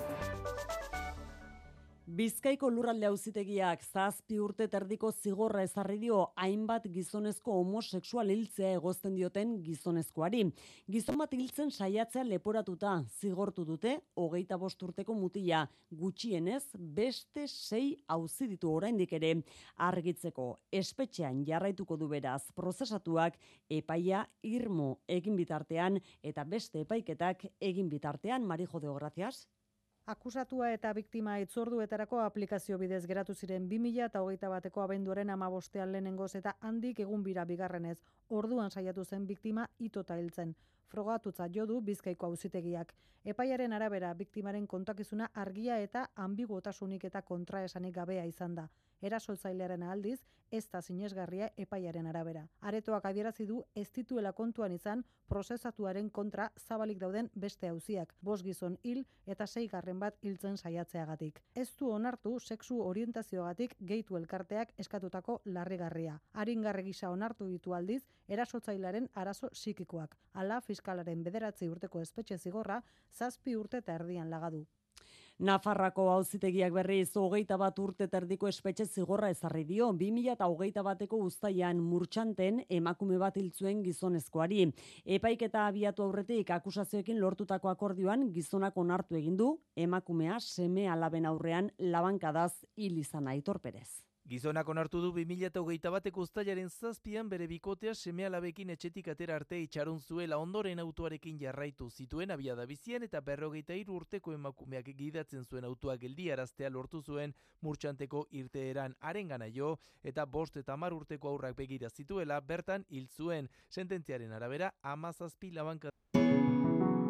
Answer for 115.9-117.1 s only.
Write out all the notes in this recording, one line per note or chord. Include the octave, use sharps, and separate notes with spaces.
E3 B3 G#4 C#5
C#3
C#3
E3
F#3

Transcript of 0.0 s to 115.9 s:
Bizkaiko lurralde auzitegiak zazpi urte terdiko zigorra ezarri dio hainbat gizonezko homosexual hiltzea egozten dioten gizonezkoari. Gizon bat hiltzen saiatzea leporatuta zigortu dute hogeita bost urteko mutila gutxienez beste sei auzi ditu oraindik ere argitzeko espetxean jarraituko du beraz prozesatuak epaia irmo egin bitartean eta beste epaiketak egin bitartean Marijo de Gracias. Akusatua eta biktima itzorduetarako aplikazio bidez geratu ziren 2000 eta hogeita bateko abenduaren amabostean lehenengoz eta handik egun bira bigarrenez orduan saiatu zen biktima itota hiltzen. Frogatutza jodu bizkaiko auzitegiak. Epaiaren arabera biktimaren kontakizuna argia eta ambiguotasunik eta kontraesanik gabea izan da erasoltzailearen aldiz ez da sinesgarria epaiaren arabera. Aretoak adierazi du ez dituela kontuan izan prozesatuaren kontra zabalik dauden beste auziak, bost gizon hil eta seigarren bat hiltzen saiatzeagatik. Ez du onartu sexu orientazioagatik gehitu elkarteak eskatutako larrigarria. Aringarre gisa onartu ditu aldiz erasotzailearen arazo psikikoak. Hala fiskalaren bederatzi urteko espetxe zigorra zazpi urte eta erdian lagadu. Nafarrako auzitegiak berriz hogeita bat urte terdiko espetxe zigorra ezarri dio, 2000 eta hogeita bateko guztaian murtxanten emakume bat hiltzuen gizonezkoari. Epaiketa abiatu aurretik akusazioekin lortutako akordioan gizonak onartu egin du, emakumea seme alaben aurrean labankadaz hil izan aitor perez. Gizonak onartu du 2008 bateko ustailaren zazpian bere bikotea seme alabekin etxetik atera arte itxarun zuela ondoren autoarekin jarraitu zituen abiada bizian eta berrogeita iru urteko emakumeak gidatzen zuen autua geldi araztea lortu zuen murtsanteko irteeran arengana jo eta bost eta mar urteko aurrak begira zituela bertan hil zuen sententziaren arabera amazazpi labanka